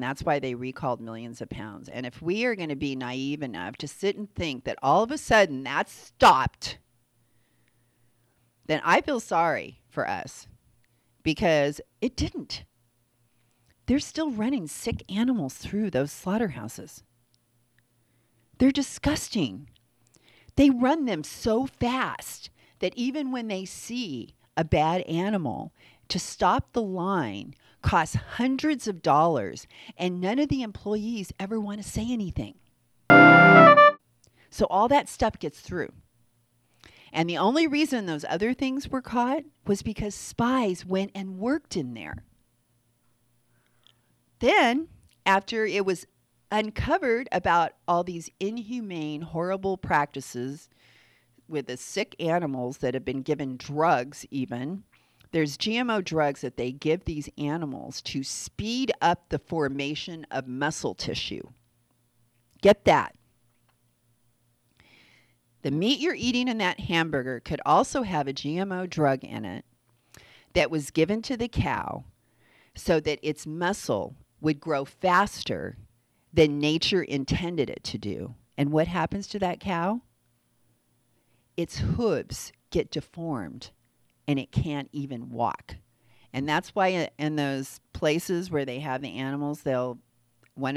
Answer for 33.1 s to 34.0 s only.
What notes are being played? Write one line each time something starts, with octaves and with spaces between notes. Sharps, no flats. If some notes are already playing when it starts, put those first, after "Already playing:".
Already playing: C3 E3 G3 D4 F5
E5
D5
D5